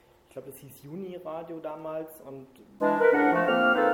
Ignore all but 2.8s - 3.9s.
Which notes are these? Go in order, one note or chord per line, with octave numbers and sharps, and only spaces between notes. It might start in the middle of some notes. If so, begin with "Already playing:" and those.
E3 G#3 D4
A#4 B4
C#2 A2 D4 A#4 F#5
F3 A3
F2 A#3 F6
A#3 C4 D#4 A4 B4 C5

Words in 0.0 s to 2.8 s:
Ich glaube, das hieß Juni-Radio damals. Und